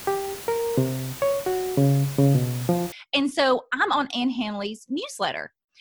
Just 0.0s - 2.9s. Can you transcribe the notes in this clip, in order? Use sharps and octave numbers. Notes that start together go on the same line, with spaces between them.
G4
A#4
C3
C#5
F#4
C#3
C#3
B2
F3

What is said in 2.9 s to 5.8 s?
And so I'm on Ann Handley's newsletter.